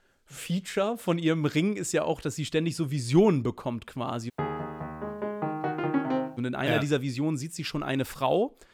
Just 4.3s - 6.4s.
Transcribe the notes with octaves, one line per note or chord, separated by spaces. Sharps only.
D#2 G#4
D#2
D#2
G#3
G#3
D#3
D#3 F#4
F4
D#3
C#4
C3
C4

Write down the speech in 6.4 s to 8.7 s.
Und in einer Ja. dieser Visionen sieht sie schon eine Frau,